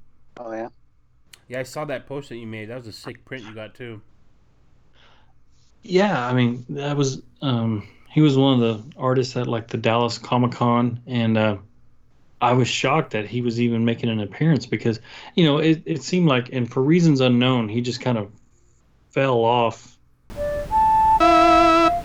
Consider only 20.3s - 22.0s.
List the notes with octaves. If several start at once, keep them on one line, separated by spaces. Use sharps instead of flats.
D5
A5
E4 F5
F5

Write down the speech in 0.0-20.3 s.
Oh yeah. Yeah, I saw that post that you made. That was a sick print you got too. Yeah, I mean that was um, he was one of the artists at like the Dallas Comic Con, and uh, I was shocked that he was even making an appearance because you know it, it seemed like, and for reasons unknown, he just kind of fell off